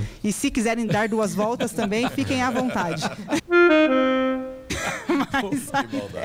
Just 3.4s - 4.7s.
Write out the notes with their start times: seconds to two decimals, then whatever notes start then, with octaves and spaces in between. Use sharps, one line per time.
3.50 F4
3.69 D#4
3.88 C4